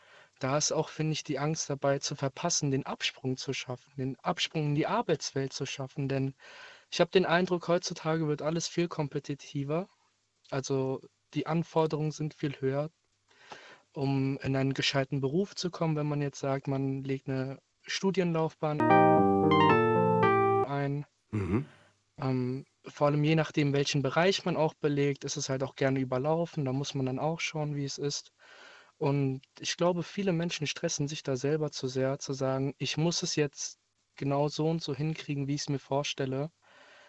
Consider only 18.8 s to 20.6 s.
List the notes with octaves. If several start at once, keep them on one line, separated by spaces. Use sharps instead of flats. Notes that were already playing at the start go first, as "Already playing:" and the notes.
Already playing: A#2 D#4 D#5
F3 G4 G5
G2
D#3
C6
A#5
A#2 A4 A5
F3
A2 G4 G5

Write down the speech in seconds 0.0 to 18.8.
Da ist auch, finde ich, die Angst dabei zu verpassen, den Absprung zu schaffen, den Absprung in die Arbeitswelt zu schaffen. Denn ich habe den Eindruck, heutzutage wird alles viel kompetitiver. Also die Anforderungen sind viel höher, um in einen gescheiten Beruf zu kommen, wenn man jetzt sagt, man legt eine Studienlaufbahn